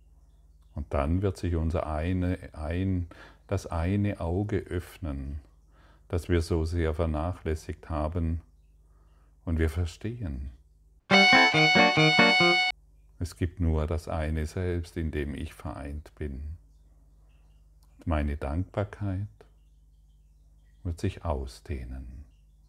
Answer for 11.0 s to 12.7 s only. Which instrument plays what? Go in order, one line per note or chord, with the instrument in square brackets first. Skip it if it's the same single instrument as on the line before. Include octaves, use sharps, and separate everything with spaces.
[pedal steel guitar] G3 [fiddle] F#5
[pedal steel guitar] C4 E4 A4
[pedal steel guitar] D#3 [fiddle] F#5
[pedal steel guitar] F#3 A#3 D4 F#4
[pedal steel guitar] D#3 [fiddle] F#5
[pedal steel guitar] F#3 A#3 D4 F#4
F3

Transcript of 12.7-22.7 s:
es gibt nur das eine Selbst, in dem ich vereint bin. Meine Dankbarkeit wird sich ausdehnen